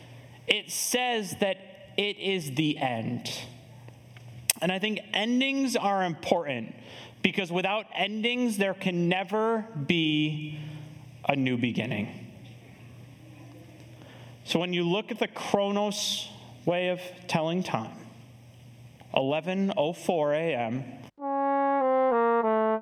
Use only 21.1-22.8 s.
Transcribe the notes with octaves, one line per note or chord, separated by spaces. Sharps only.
C#4
C4
A#3
A3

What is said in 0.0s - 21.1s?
It says that it is the end. And I think endings are important because without endings, there can never be a new beginning. So when you look at the Chronos way of telling time, 11:04 a.m.,